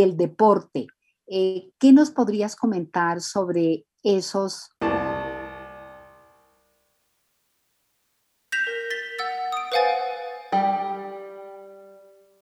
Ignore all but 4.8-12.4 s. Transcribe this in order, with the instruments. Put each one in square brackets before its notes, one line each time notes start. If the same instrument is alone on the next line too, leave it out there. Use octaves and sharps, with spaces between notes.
[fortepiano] C2 A5
[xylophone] G6 A#6 B6 E7 F7
A#4
A6 B6 G7
F#5 E6 A6
D#6 D7
B4 C5 F5 F#5 G#5 A6
[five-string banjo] G3 G4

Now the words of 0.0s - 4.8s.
el deporte. Eh, ¿Qué nos podrías comentar sobre esos